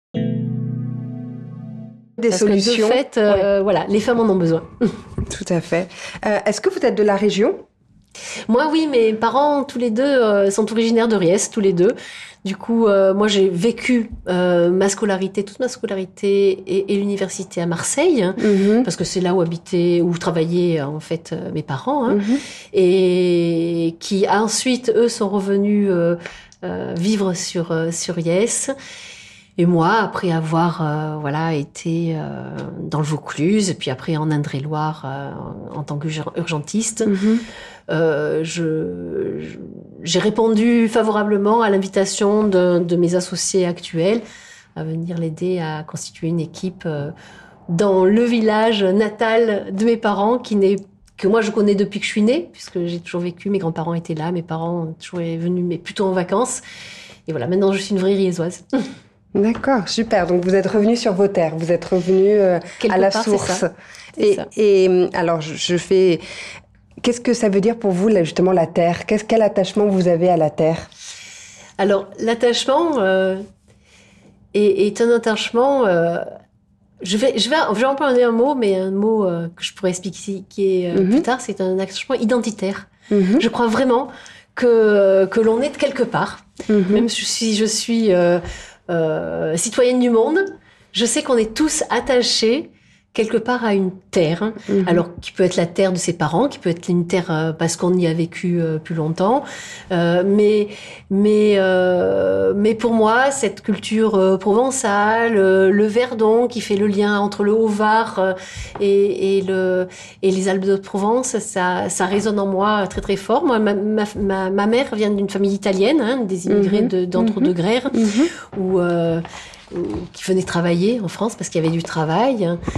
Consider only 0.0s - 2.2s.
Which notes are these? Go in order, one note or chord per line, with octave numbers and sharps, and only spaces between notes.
B2 D#3 F3 A3 B3